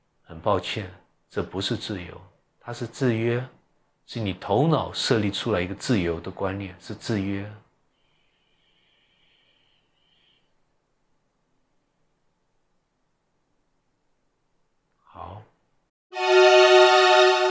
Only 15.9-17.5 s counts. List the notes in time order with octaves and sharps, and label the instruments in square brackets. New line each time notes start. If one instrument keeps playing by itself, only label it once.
[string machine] F#4 D#5 F#5 A5 D#6 F6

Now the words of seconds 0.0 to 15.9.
很抱歉，这不是自由，它是制约，是你头脑设立出来一个自由的观念，是制约。好，